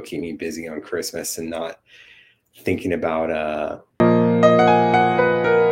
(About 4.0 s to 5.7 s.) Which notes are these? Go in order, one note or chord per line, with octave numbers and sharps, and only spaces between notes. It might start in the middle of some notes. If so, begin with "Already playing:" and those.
Already playing: A#2 F3 A#3 D#5
D#5
F#5
G#5
F#5
B4
A#4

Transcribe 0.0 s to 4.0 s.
keep me busy on Christmas and not thinking about uh,